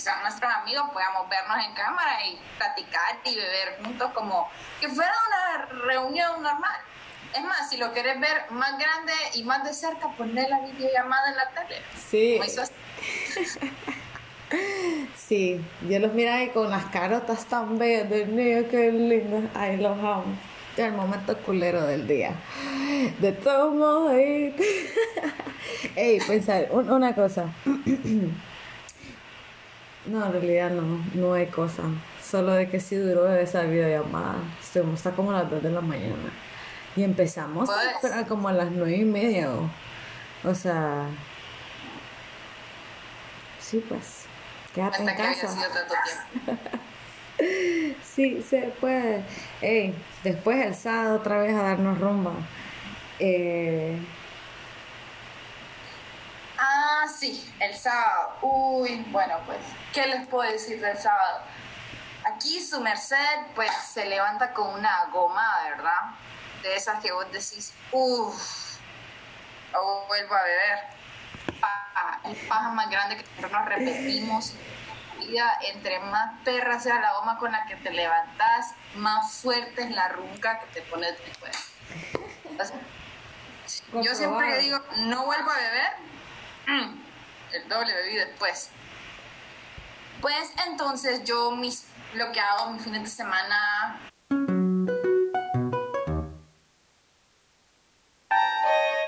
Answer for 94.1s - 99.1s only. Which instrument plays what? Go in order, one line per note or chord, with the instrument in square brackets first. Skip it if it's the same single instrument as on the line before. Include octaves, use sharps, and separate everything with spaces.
[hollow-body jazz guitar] C#4
F#3
B4
F#4
F#5
B2
B4
C#5
D#2
[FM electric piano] G5 A5 [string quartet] A#5
[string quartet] C#5 D#5